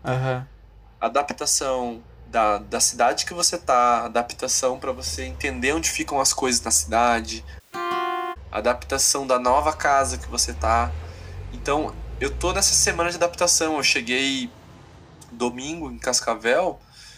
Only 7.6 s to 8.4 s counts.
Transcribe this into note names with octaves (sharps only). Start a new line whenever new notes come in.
F4 G4
F#4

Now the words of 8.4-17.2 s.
adaptação da nova casa que você tá. Então, eu tô nessa semana de adaptação. Eu cheguei domingo em Cascavel,